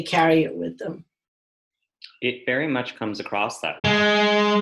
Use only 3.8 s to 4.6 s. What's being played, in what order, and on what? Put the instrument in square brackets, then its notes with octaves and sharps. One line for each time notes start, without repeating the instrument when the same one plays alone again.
[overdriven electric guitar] G#3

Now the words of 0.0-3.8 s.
carry it with them. It very much comes across that